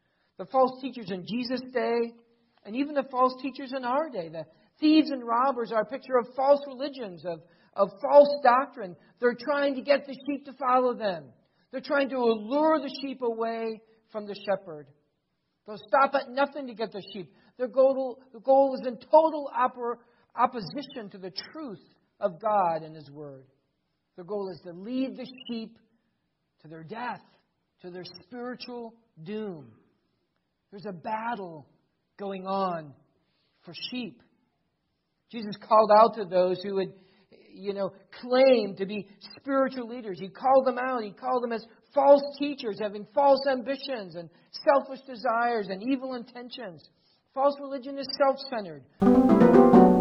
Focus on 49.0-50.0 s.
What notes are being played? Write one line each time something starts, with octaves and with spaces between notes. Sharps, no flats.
G3 B3
C4
G3 A3 E4
F3 A#3 B4
B3 F4 G4
F#3 A3 B3 D4 F#4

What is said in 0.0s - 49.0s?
The false teachers in Jesus' day, and even the false teachers in our day. The thieves and robbers are a picture of false religions, of, of false doctrine. They're trying to get the sheep to follow them. They're trying to allure the sheep away from the shepherd. They'll stop at nothing to get the sheep. Their goal, the goal is in total opposition to the truth of God and His Word. Their goal is to lead the sheep to their death, to their spiritual doom. There's a battle going on for sheep. Jesus called out to those who would, you know, claim to be spiritual leaders. He called them out. He called them as false teachers, having false ambitions and selfish desires and evil intentions. False religion is self centered.